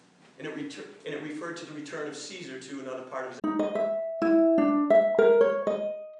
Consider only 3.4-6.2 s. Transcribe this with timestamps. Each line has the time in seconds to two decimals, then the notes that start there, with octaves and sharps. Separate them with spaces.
3.44 D#4
3.59 D#5
3.75 E5
4.22 E4
4.58 D4
4.90 E5
5.18 A#4
5.41 C#5
5.67 D#5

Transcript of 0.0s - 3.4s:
And it, and it referred to the return of Caesar to another part of his